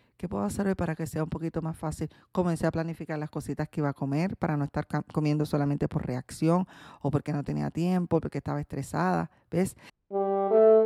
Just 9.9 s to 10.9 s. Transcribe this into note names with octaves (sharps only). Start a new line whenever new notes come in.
G3
A3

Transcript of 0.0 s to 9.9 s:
¿Qué puedo hacer hoy para que sea un poquito más fácil? Comencé a planificar las cositas que iba a comer para no estar comiendo solamente por reacción o porque no tenía tiempo, porque estaba estresada, ¿ves?